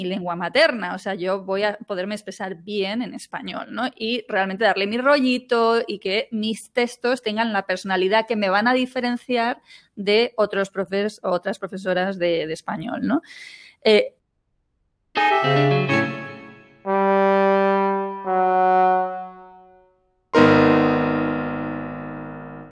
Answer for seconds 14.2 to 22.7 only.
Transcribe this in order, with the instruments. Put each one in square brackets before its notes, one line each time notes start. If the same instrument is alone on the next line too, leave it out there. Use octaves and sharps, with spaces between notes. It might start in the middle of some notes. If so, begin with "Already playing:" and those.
[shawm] D#4 [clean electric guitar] G#4 A4 G#5
[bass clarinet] G4 [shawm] E5
[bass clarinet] C#3 [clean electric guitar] C4
[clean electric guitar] D4
F#3
[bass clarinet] A2 [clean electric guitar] C#3 A3 [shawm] C#5
[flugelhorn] G3
F#3
[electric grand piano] G#1 B3 D#4 A#4 C6